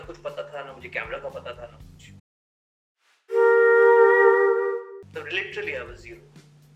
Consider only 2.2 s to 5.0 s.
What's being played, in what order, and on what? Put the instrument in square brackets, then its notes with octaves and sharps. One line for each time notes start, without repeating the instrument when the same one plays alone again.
[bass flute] G4 [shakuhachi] A#4